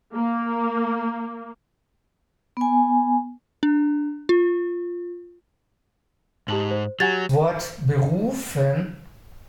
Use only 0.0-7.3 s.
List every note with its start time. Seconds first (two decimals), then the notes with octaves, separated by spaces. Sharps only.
0.14 A#3
2.57 B3 G#5
3.63 D4
4.29 F4
6.48 G#2 G4 A5 F#7
6.71 C5
7.00 F#3 G4 F#5 G#5 G#6 A6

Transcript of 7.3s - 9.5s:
Wort berufen